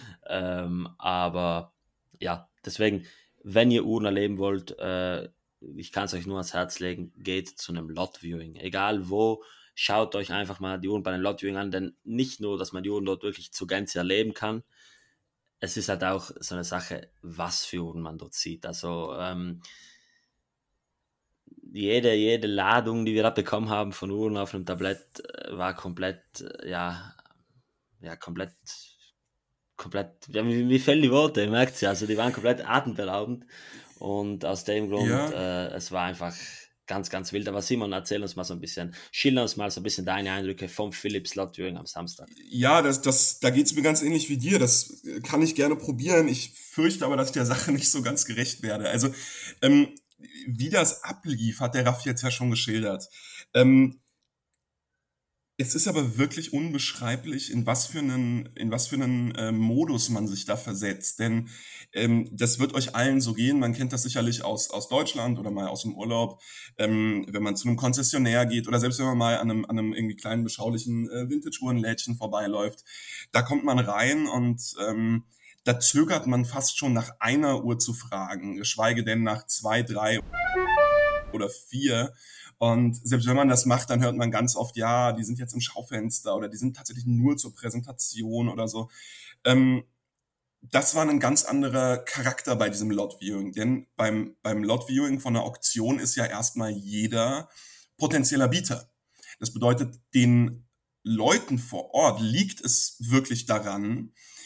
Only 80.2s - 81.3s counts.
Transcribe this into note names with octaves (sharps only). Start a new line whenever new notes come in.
F5
F#5
F#4
A5
D5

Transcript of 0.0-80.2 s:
Ähm, aber ja, deswegen, wenn ihr Uhren erleben wollt, äh, ich kann es euch nur ans Herz legen, geht zu einem Lot-Viewing. Egal wo, schaut euch einfach mal die Uhren bei den Lot Viewing an, denn nicht nur, dass man die Uhren dort wirklich zur Gänze erleben kann, es ist halt auch so eine Sache, was für Uhren man dort sieht. Also ähm, jede, jede Ladung, die wir da bekommen haben von Uhren auf einem Tablett, äh, war komplett, äh, ja, ja, komplett, komplett, ja, mir, mir fehlen die Worte, ihr merkt ja, also die waren komplett atemberaubend und aus dem Grund, ja. äh, es war einfach ganz, ganz wild. Aber Simon, erzähl uns mal so ein bisschen, schilder uns mal so ein bisschen deine Eindrücke vom Philips Viewing am Samstag. Ja, das, das, da geht es mir ganz ähnlich wie dir. Das kann ich gerne probieren. Ich fürchte aber, dass ich der Sache nicht so ganz gerecht werde. Also, ähm, wie das ablief, hat der Raff jetzt ja schon geschildert. Ähm, es ist aber wirklich unbeschreiblich, in was für einen, in was für einen äh, Modus man sich da versetzt. Denn ähm, das wird euch allen so gehen. Man kennt das sicherlich aus, aus Deutschland oder mal aus dem Urlaub, ähm, wenn man zu einem Konzessionär geht oder selbst wenn man mal an einem, an einem irgendwie kleinen, beschaulichen äh, Vintage-Uhrenlädchen vorbeiläuft. Da kommt man rein und ähm, da zögert man fast schon nach einer Uhr zu fragen, geschweige denn nach zwei, drei